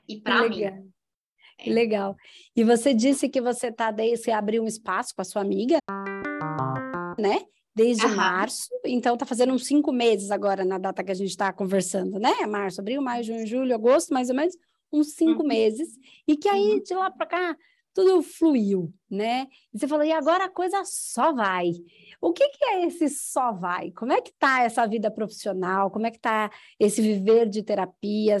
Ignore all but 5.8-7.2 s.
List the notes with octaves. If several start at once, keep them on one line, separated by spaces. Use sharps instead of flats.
G3
G4
D4
D#3
C3
C4
F3